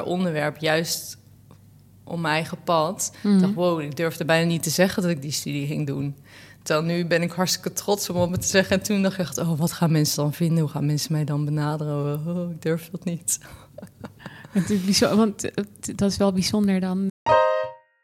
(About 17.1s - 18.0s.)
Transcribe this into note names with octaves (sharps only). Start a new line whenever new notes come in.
C5 D#5 A#5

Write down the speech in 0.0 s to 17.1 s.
onderwerp, juist om mijn eigen pad. Ik dacht, wow, ik durfde bijna niet te zeggen dat ik die studie ging doen. Terwijl nu ben ik hartstikke trots om het te zeggen. En toen dacht ik echt, oh, wat gaan mensen dan vinden? Hoe gaan mensen mij dan benaderen? Oh, ik durf dat niet. Het is bijzonder, want het- dat is wel bijzonder dan.